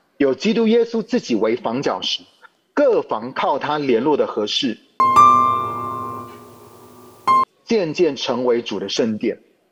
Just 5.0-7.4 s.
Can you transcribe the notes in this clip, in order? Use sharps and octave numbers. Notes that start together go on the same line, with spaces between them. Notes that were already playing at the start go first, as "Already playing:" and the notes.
Already playing: C6
D6
C6